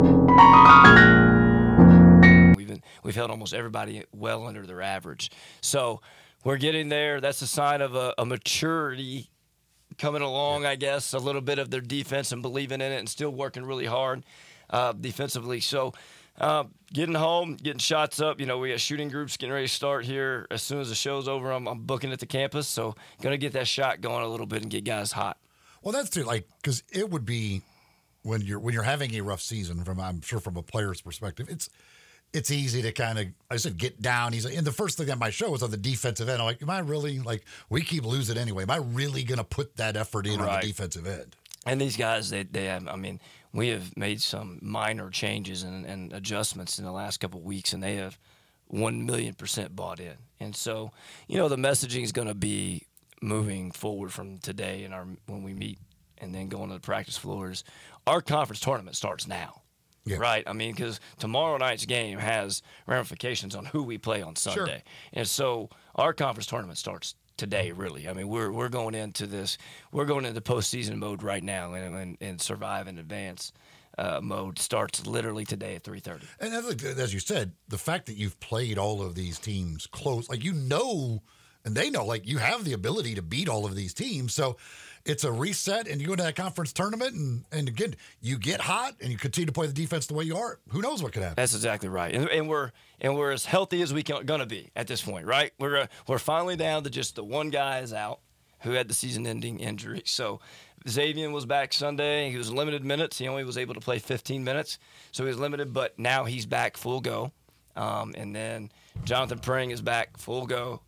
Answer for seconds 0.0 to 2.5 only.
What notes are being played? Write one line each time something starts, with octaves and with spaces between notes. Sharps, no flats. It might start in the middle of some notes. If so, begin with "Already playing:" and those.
Already playing: F1 F2 C#3
B5
A#5 C#6
B5 D#6
D#6
C#6 F6
A#1 A#2 G#3 F6 G#6
F#6 A#6
F1 F2 F3 A#3
A#6 C#7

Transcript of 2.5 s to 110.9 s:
We've been we've held almost everybody well under their average. So we're getting there. That's a sign of a, a maturity coming along, I guess, a little bit of their defense and believing in it and still working really hard uh, defensively. So uh, getting home, getting shots up. You know, we got shooting groups getting ready to start here as soon as the show's over. I'm, I'm booking at the campus, so gonna get that shot going a little bit and get guys hot. Well, that's too like because it would be when you're when you're having a rough season. From I'm sure from a player's perspective, it's it's easy to kind of I said get down. He's and the first thing that my show was on the defensive end. I'm like, am I really like we keep losing anyway? Am I really going to put that effort in on the defensive end? And these guys, they, they have, I mean, we have made some minor changes and, and adjustments in the last couple of weeks, and they have 1 million percent bought in. And so, you know, the messaging is going to be moving forward from today and our when we meet and then going to the practice floors. Our conference tournament starts now. Yeah. Right. I mean, because tomorrow night's game has ramifications on who we play on Sunday, and so our conference tournament starts today. Really, I mean, we're we're going into this, we're going into postseason mode right now, and and, and survive and advance uh, mode starts literally today at three thirty. And as, as you said, the fact that you've played all of these teams close, like you know, and they know, like you have the ability to beat all of these teams. So it's a reset, and you go to that conference tournament, and and again, you get hot, and you continue to play the defense the way you are. Who knows what could happen? That's exactly right, and, and we're and we're as healthy as we can gonna be at this point, right? We're uh, we're finally down to just the one guy is out who had the season-ending injury. So Xavier was back Sunday. He was limited minutes. He only was able to play 15 minutes, so he was limited. But now he's back full go, um, and then Jonathan Pring is back full go.